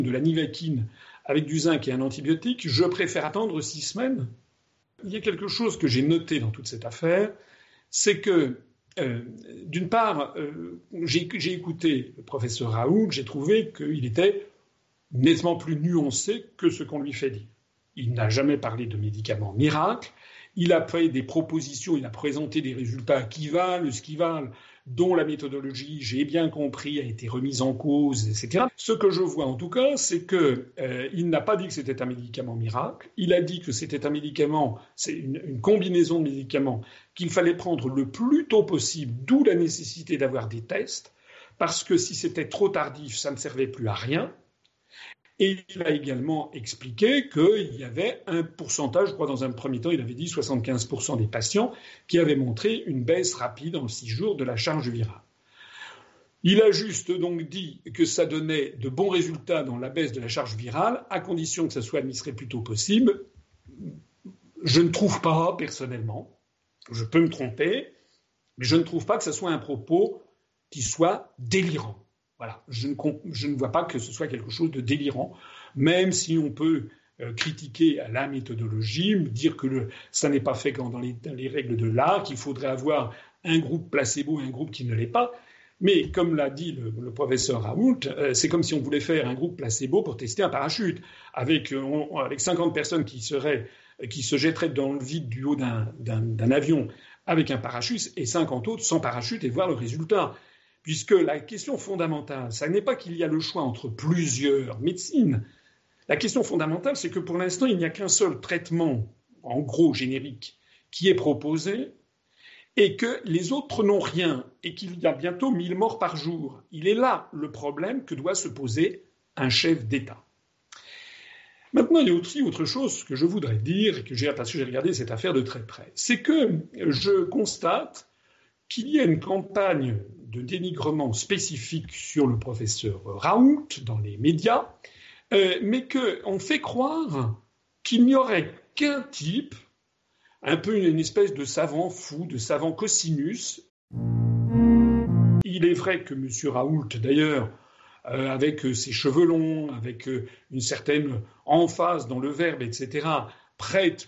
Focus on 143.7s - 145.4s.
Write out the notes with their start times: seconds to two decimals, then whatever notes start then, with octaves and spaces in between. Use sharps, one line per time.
143.93 A#1 A#2
144.50 C2 C3 A#3
145.07 A#1 A#2 F3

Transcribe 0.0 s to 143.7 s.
de la nivaquine avec du zinc et un antibiotique, je préfère attendre six semaines? Il y a quelque chose que j'ai noté dans toute cette affaire, c'est que, euh, d'une part, euh, j'ai écouté le professeur Raoult, j'ai trouvé qu'il était nettement plus nuancé que ce qu'on lui fait dire. Il n'a jamais parlé de médicaments miracles, il a fait des propositions, il a présenté des résultats qui valent ce qui valent, dont la méthodologie, j'ai bien compris, a été remise en cause, etc. Ce que je vois en tout cas, c'est que euh, il n'a pas dit que c'était un médicament miracle. Il a dit que c'était un médicament, c'est une, une, combinaison de médicaments qu'il fallait prendre le plus tôt possible, d'où la nécessité d'avoir des tests, parce que si c'était trop tardif, ça ne servait plus à rien. Et il a également expliqué qu'il y avait un pourcentage, je crois dans un premier temps, il avait dit 75% des patients qui avaient montré une baisse rapide en six jours de la charge virale. Il a juste donc dit que ça donnait de bons résultats dans la baisse de la charge virale, à condition que ça soit administré plus tôt possible. Je ne trouve pas, personnellement, je peux me tromper, mais je ne trouve pas que ce soit un propos qui soit délirant. Voilà, je ne, je ne, vois pas que ce soit quelque chose de délirant, même si on peut euh, critiquer la méthodologie, dire que ça n'est pas fait dans les, dans les règles de l'art, qu'il faudrait avoir un groupe placebo et un groupe qui ne l'est pas. Mais comme l'a dit le, le, professeur Raoult, euh, c'est comme si on voulait faire un groupe placebo pour tester un parachute, avec, euh, on, avec 50 personnes qui, seraient, qui se jetteraient dans le vide du haut d'un avion avec un parachute et 50 autres sans parachute et voir le résultat puisque la question fondamentale, ça n'est pas qu'il y a le choix entre plusieurs médecines. La question fondamentale, c'est que pour l'instant, il n'y a qu'un seul traitement, en gros générique, qui est proposé, et que les autres n'ont rien, et qu'il y a bientôt 1000 morts par jour. Il est là le problème que doit se poser un chef d'État. Maintenant, il y a aussi autre chose que je voudrais dire, et que j'ai, parce que j'ai regardé cette affaire de très près, c'est que je constate qu'il y a une campagne de dénigrement spécifique sur le professeur Raoult dans les médias, euh, mais qu'on fait croire qu'il n'y aurait qu'un type, un peu une, espèce de savant fou, de savant cosinus.